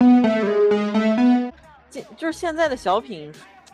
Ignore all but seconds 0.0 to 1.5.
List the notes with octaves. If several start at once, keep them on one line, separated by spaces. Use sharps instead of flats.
B3
A3
G3
G#3
G#3
A3
B3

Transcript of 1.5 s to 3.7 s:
这就是现在的小品，